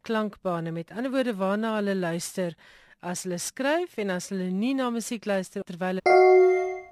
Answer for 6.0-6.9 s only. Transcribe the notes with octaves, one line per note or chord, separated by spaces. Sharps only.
F#4 D#5 F5 C7